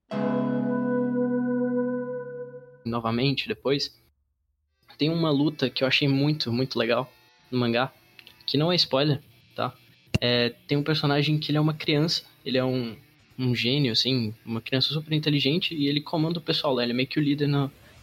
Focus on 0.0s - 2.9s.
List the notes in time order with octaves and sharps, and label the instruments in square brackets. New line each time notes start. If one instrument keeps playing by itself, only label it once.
[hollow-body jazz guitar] C#3 G#3 E5 [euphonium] B3 [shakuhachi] B4